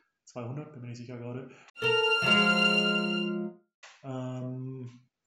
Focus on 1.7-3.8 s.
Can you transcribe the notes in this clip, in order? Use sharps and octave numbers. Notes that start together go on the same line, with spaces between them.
A4 A#4 F6
F3 F#3 G#3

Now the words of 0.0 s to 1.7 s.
200, bin mir nicht sicher gerade.